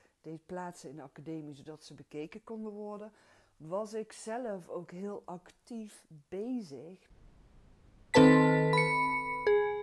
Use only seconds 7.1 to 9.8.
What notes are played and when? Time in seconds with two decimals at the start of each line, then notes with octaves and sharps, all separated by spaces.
8.14 D#3 C4 A4 B4 A5 B6
8.73 B5 C#7
9.47 G#4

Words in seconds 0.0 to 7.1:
deed plaatsen in de academie zodat ze bekeken konden worden, was ik zelf ook heel actief bezig